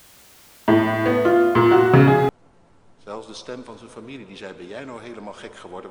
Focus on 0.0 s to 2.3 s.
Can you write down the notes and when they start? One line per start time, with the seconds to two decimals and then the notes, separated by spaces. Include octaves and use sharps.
0.68 A2
1.06 B3
1.25 F4
1.55 A#2
1.71 F#4
1.94 C#3
2.07 G#4